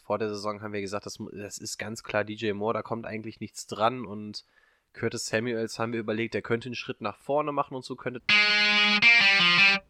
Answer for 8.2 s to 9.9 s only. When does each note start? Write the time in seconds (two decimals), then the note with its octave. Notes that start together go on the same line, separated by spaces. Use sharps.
8.30 G#3
9.03 A#3
9.21 G3
9.39 F3
9.58 G3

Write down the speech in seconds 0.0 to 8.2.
Vor der Saison haben wir gesagt, das, das ist ganz klar DJ Moore, da kommt eigentlich nichts dran und Curtis Samuels haben wir überlegt, der könnte einen Schritt nach vorne machen und so könnte